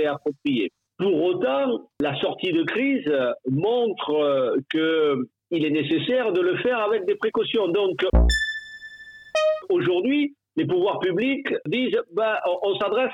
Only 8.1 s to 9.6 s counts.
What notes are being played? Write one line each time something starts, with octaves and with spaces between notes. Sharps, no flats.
A#1
A6
D#5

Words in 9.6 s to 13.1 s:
aujourd'hui, les pouvoirs publics disent bah, on, s'adresse